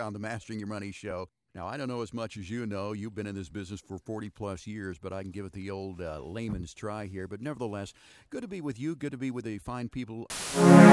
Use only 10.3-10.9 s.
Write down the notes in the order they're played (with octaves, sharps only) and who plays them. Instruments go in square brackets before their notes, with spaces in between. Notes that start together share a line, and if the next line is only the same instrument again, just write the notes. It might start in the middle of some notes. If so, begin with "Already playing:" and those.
[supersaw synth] C#3 F3 G#3